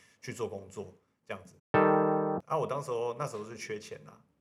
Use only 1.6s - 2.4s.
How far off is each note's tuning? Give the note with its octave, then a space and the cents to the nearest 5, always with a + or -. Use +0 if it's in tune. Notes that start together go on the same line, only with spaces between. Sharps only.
D#3 +0 G3 +0 A4 +0